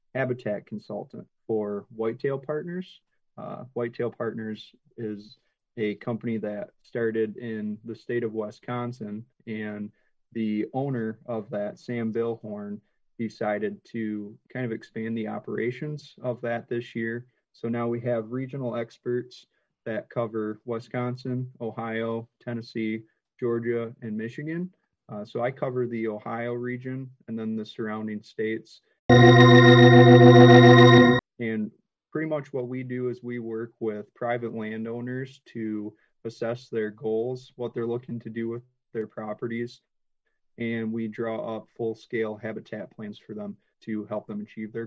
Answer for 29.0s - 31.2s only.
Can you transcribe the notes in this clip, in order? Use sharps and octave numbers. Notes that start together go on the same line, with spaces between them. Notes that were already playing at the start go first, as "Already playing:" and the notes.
B2 B3 F4 A#6